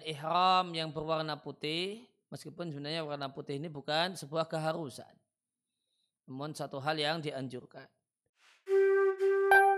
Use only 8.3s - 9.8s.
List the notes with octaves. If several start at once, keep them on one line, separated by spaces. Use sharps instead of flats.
G4
G4
G5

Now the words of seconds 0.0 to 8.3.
ihram yang berwarna putih, meskipun sebenarnya warna putih ini bukan sebuah keharusan. Namun satu hal yang dianjurkan.